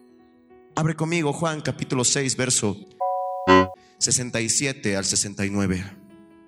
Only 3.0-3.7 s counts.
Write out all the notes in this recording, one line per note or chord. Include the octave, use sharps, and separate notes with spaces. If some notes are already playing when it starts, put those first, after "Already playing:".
Already playing: C#5 F#5 B5
F#2